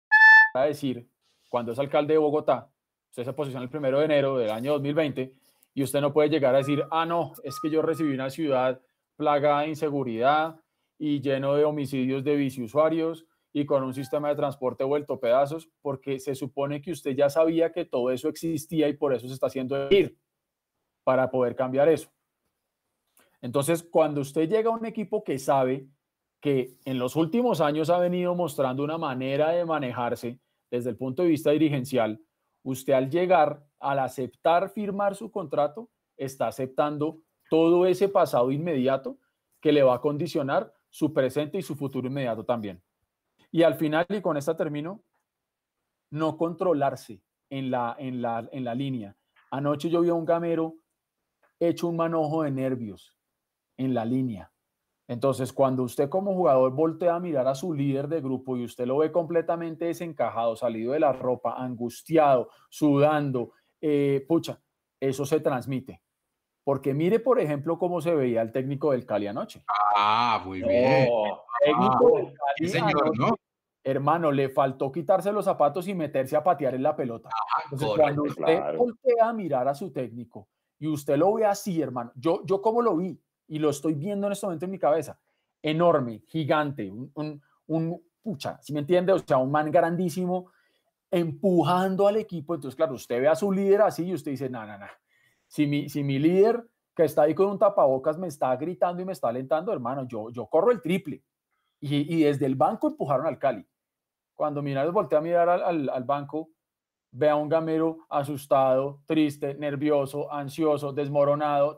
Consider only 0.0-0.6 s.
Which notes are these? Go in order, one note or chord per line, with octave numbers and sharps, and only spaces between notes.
A5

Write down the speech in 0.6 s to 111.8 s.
a decir, cuando es alcalde de Bogotá, usted se posiciona el primero de enero del año 2020, y usted no puede llegar a decir, ah, no, es que yo recibí una ciudad plagada de inseguridad y lleno de homicidios de biciusuarios y con un sistema de transporte vuelto pedazos, porque se supone que usted ya sabía que todo eso existía y por eso se está haciendo ir para poder cambiar eso. Entonces, cuando usted llega a un equipo que sabe que en los últimos años ha venido mostrando una manera de manejarse desde el punto de vista dirigencial, usted al llegar, al aceptar firmar su contrato, está aceptando todo ese pasado inmediato que le va a condicionar su presente y su futuro inmediato también. Y al final, y con esta termino, no controlarse en la, en la, en la línea. Anoche yo vi a un gamero hecho un manojo de nervios, en la línea. Entonces, cuando usted como jugador voltea a mirar a su líder de grupo y usted lo ve completamente desencajado, salido de la ropa, angustiado, sudando, eh, pucha, eso se transmite. Porque mire, por ejemplo, cómo se veía el técnico del Cali anoche. Ah, muy bien. técnico del Cali señor, ¿no? Hermano, le faltó quitarse los zapatos y meterse a patear en la pelota. Ah, Entonces, cuando usted voltea a mirar a su técnico y usted lo ve así, hermano, yo, yo como lo vi, y lo estoy viendo en este momento en mi cabeza, enorme, gigante, un, un, pucha, si me entiende? O sea, un man grandísimo, empujando al equipo. Entonces, claro, usted ve a su líder así y usted dice, no, no, no. Si mi, si líder que está ahí con un tapabocas me está gritando y me está alentando, hermano, yo, yo corro el triple. Y, y desde el banco empujaron al Cali. Cuando Millonarios voltea a mirar al, al, al banco, ve a un gamero asustado, triste, nervioso, ansioso, desmoronado,